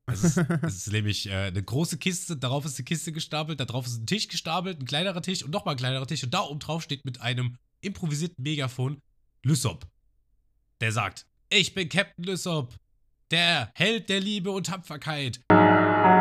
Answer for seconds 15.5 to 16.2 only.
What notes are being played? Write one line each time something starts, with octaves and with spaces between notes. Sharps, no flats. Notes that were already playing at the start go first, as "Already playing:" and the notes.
Already playing: A#1 G#2 F#3
F#3